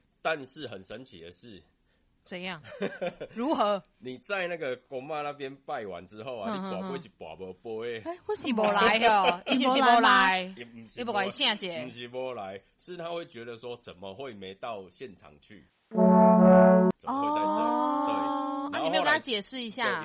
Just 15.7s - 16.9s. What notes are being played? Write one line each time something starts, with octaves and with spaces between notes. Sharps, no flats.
F#3 A3
F#3 A3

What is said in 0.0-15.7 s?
但是很神奇的是，怎样？如何？你在那个公妈那边拜完之后啊，你宝贝是广播播诶，哎，为什么一波来 哦？一波来，一波来谢谢，不是波来，是他会觉得说，怎么会没到现场去？